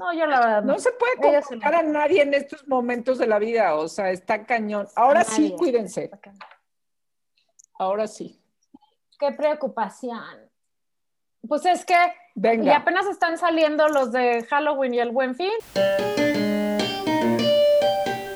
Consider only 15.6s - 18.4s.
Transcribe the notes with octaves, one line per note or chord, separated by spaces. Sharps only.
G3
G#4
D4
G#3
G4
D#4
A#2
D5
G5
G4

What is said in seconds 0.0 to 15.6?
No, yo la verdad. No, se puede convocar a nadie en estos momentos de la vida, o sea, está cañón. Ahora sí, cuídense. Ahora sí. Qué preocupación. Pues es que y apenas están saliendo los de Halloween y el Buen Fin.